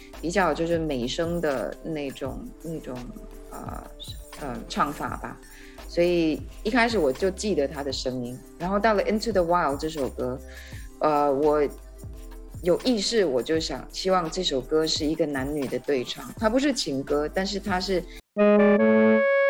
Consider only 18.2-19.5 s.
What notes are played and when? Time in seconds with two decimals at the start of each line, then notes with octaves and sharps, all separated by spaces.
18.38 G#3 D#5
18.58 D5
18.78 A3 C#5